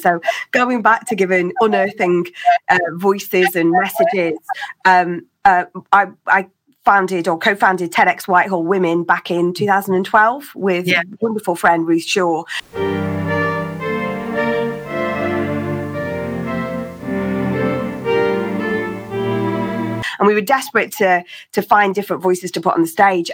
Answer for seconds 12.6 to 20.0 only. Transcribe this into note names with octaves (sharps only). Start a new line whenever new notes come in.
G2 E3 G3 D4 G4 A#4
A#4 D5
D3 G3 A#3 A4 C5
A#4 D5
G2 D3 A3 D4 F4 C5 E5
F2 C3 F3 A#3 A#4 D5
C5 E5
F2 C3 G3 A#3 D4
A4 C5
A2 G3 D4 F4 G4 A#4
F4 A4
A#2 G3 A#3 E4 G4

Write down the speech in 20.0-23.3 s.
and we were desperate to to find different voices to put on the stage.